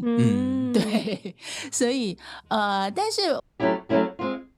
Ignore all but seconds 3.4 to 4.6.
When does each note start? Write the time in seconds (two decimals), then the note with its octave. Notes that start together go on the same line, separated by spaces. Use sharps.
3.60 F#3 A3 C#4 E4 G4
3.89 F#3 A3 C#4 E4 G4
4.19 G#3 C4 F4